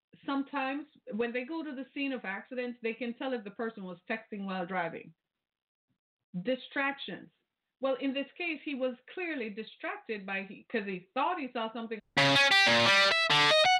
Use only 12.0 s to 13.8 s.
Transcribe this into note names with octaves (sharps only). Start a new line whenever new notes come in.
C#3
C#4
G4
A#2
G3
E5
D3
D#5
F#5